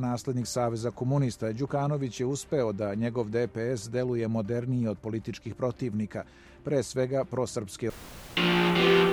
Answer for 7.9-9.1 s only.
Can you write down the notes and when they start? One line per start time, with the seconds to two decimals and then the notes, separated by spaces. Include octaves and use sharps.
8.38 F3 D4
8.76 F3 B3 G4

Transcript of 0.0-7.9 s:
naslednik Saveza komunista, Đukanović je uspeo da njegov DPS deluje moderniji od političkih protivnika, pre svega prosrpske